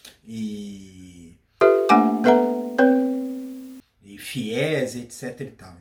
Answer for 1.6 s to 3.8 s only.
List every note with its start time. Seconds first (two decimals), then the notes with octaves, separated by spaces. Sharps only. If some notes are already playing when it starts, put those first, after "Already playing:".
1.61 F4 G4 A4 B4 E5
1.89 A3 A#3 D4 F#5 G#5 D6
2.24 B3 A4 B4 E5 F#5 A#5
2.78 C4 B4 C#5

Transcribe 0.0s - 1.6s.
E,